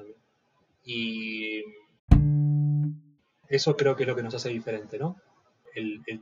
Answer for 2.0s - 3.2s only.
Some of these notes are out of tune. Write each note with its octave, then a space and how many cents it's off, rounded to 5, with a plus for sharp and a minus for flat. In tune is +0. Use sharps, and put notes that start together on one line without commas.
D3 +5